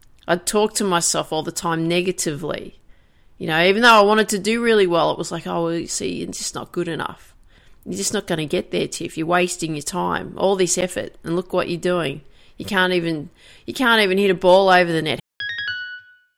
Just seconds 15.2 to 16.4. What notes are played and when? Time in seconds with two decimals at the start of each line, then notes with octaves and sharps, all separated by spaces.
15.40 G#6
15.49 A#6
15.58 G#6
15.68 F#6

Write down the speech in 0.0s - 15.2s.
I'd talk to myself all the time negatively. You know, even though I wanted to do really well, it was like, oh, well, see, it's just not good enough. You're just not going to get there, Tiff. You're wasting your time. All this effort, and look what you're doing. You can't even you can't even hit a ball over the net.